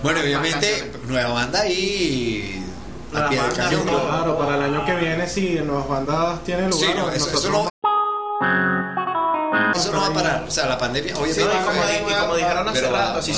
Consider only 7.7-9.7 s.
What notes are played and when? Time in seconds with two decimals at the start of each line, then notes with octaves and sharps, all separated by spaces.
7.84 G#4
8.41 F#2 C#3 F#3 C4
8.97 F#4
9.07 F#4
9.15 E4
9.34 D#4
9.52 A2 G#3 C4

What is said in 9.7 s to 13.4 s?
eso no va a parar. O sea, la pandemia, Sí, obviamente. no, y como, va, y va, como va, dijeron hace va, rato, si va.